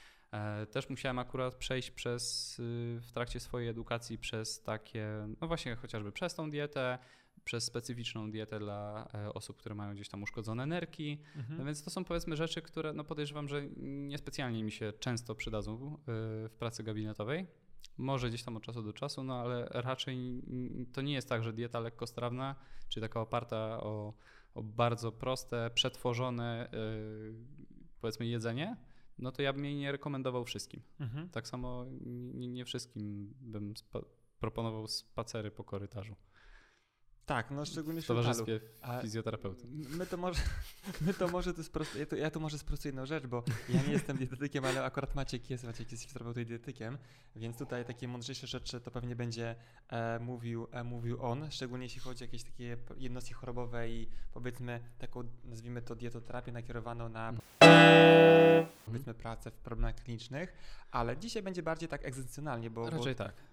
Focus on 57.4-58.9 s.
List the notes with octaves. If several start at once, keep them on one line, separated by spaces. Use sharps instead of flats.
G2 E3 E5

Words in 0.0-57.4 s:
E, Też musiałem akurat przejść przez, y, w trakcie swojej edukacji przez takie, no właśnie chociażby przez tą dietę, przez specyficzną dietę dla e, osób, które mają gdzieś tam uszkodzone nerki. Mhm. No więc to są powiedzmy rzeczy, które no podejrzewam, że niespecjalnie mi się często przydadzą y, w pracy gabinetowej. Może gdzieś tam od czasu do czasu, no ale raczej to nie jest tak, że dieta lekkostrawna, czy taka oparta o, o bardzo proste, przetworzone y, powiedzmy jedzenie, no to ja bym jej nie rekomendował wszystkim. Mhm. Tak samo nie, nie wszystkim bym spa- proponował spacery po korytarzu Tak, no szczególnie w towarzystwie fizjoterapeuty. My to może, my to może to sprost, ja, to, ja tu może sprostuję jedną rzecz, bo ja nie jestem dietetykiem, ale akurat Maciek jest, Maciek jest fizjoterapeutą i dietetykiem, więc tutaj takie mądrzejsze rzeczy to pewnie będzie e, mówił, e, mówił on, szczególnie jeśli chodzi o jakieś takie jednostki chorobowe i powiedzmy taką, nazwijmy to dietoterapię nakierowaną na Mhm.